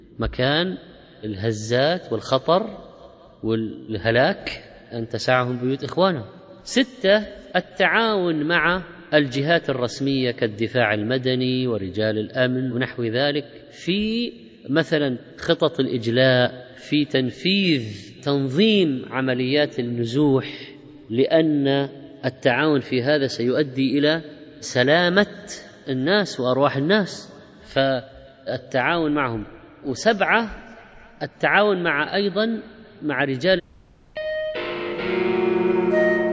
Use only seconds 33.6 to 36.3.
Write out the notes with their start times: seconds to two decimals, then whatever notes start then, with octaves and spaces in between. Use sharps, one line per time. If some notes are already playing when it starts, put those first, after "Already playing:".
34.17 D#5
34.55 F4 A4 B4
34.99 F#3 A3 F4 A#4
35.90 D#5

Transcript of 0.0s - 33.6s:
مكان الهزات والخطر والهلاك أن تسعهم بيوت إخوانهم. ستة التعاون مع الجهات الرسمية كالدفاع المدني ورجال الأمن ونحو ذلك في مثلا خطط الإجلاء في تنفيذ تنظيم عمليات النزوح لأن التعاون في هذا سيؤدي إلى سلامة الناس وأرواح الناس فالتعاون معهم. وسبعة التعاون مع أيضا مع رجال